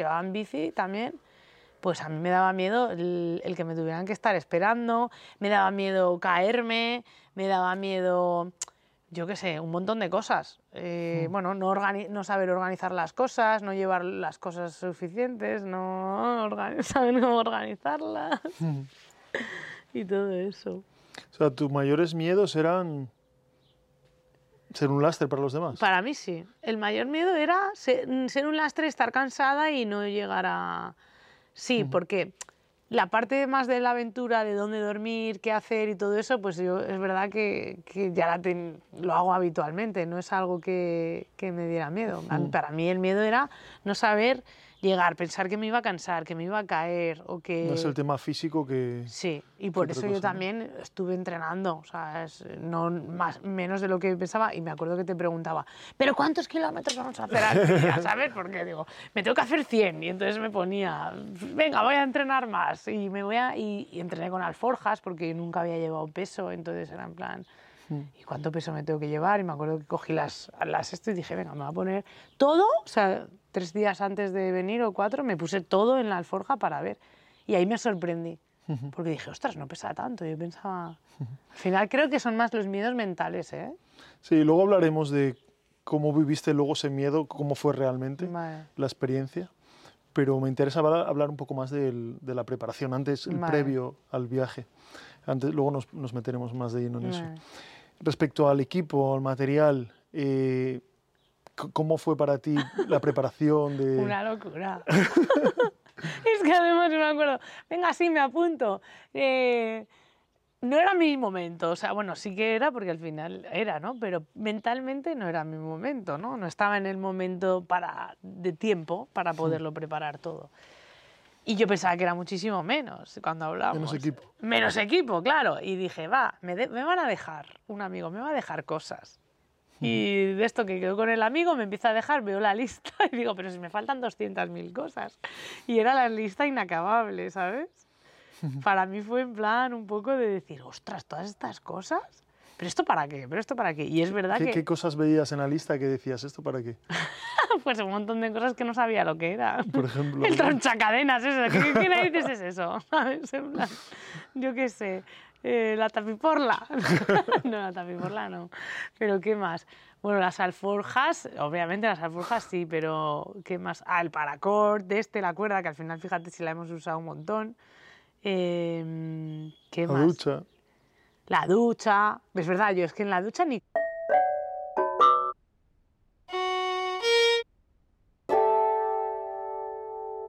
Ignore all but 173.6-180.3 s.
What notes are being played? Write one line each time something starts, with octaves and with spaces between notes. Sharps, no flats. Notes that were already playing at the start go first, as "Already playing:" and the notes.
E5
C#5 D5 F#5
F#4 C#5 D#5 A5
B4 D6 E6
F#4
A#4
G4 A4 D5 E5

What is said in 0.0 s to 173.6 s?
llevaban bici también, pues a mí me daba miedo el, el que me tuvieran que estar esperando, me daba miedo caerme, me daba miedo, yo qué sé, un montón de cosas. Eh, Bueno, no, no saber organizar las cosas, no llevar las cosas suficientes, no saber cómo organizarlas y todo eso. O sea, tus mayores miedos eran ser un lastre para los demás. Para mí sí. El mayor miedo era ser, ser un lastre, estar cansada y no llegar a... Sí, porque la parte más de la aventura, de dónde dormir, qué hacer y todo eso, pues yo es verdad que, que ya la ten- lo hago habitualmente, no es algo que, que me diera miedo. Para mí el miedo era no saber llegar, pensar que me iba a cansar, que me iba a caer o que... No es el tema físico que... Sí, y por eso yo también estuve entrenando, o sea, es- no más, menos de lo que pensaba, y me acuerdo que te preguntaba, ¿pero cuántos kilómetros vamos a hacer al día? ¿Sabes? Porque digo, me tengo que hacer 100, y entonces me ponía, venga, voy a entrenar más, y me voy a, y, y entrené con alforjas, porque nunca había llevado peso, entonces era en plan, ¿y cuánto peso me tengo que llevar? Y me acuerdo que cogí las, las esto y dije, venga, me voy a poner todo, o sea, tres días antes de venir o cuatro, me puse todo en la alforja para ver. Y ahí me sorprendí, porque dije, ostras, no pesa tanto. Yo pensaba, al final creo que son más los miedos mentales, ¿eh? Sí, luego hablaremos de cómo viviste luego ese miedo, cómo fue realmente Vale. la experiencia. Pero me interesa hablar un poco más del- de la preparación, antes, el Vale. previo al viaje. Antes, luego nos, nos meteremos más de lleno en eso. Respecto al equipo, al material, eh, ¿cómo fue para ti la preparación de...? Una locura. es que además me acuerdo, venga, sí, me apunto. Eh, no era mi momento, o sea, bueno, sí que era porque al final era, ¿no? Pero mentalmente no era mi momento, ¿no? No estaba en el momento para, de tiempo para poderlo preparar todo. Y yo pensaba que era muchísimo menos cuando hablábamos. Menos equipo. Menos equipo, claro. Y dije, va, me, de- me van a dejar, un amigo, me va a dejar cosas. Y de esto que quedó con el amigo me empieza a dejar, veo la lista y digo, pero si me faltan 200.000 cosas. Y era la lista inacabable, ¿sabes? Para mí fue en plan un poco de decir, ostras, todas estas cosas. ¿Pero esto para qué? ¿Pero esto para qué? Y es verdad ¿Qué, que qué cosas veías en la lista que decías, ¿esto para qué? pues un montón de cosas que no sabía lo que era. Por ejemplo. El tronchacadenas, eso. ¿Qué, qué narices es eso? ¿Sabes? En plan, yo qué sé. Eh, la tapiporla. no, la tapiporla no. Pero ¿qué más? Bueno, las alforjas, obviamente las alforjas sí, pero ¿qué más? Ah, el paracord, de este, la cuerda, que al final fíjate si la hemos usado un montón. Eh, ¿Qué La más? ducha. La ducha, es verdad, yo es que en la ducha ni